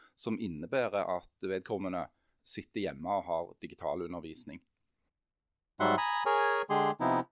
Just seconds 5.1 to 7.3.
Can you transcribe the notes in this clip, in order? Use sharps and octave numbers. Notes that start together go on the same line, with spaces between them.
G#2 F#3 G3 E5 F#5 C6
G#5 A#5 B5 D#6
G#4 A#4 C#5 G#5
D3 G#3 G4 G#4 C6
C3 F3 B3 D#4 E4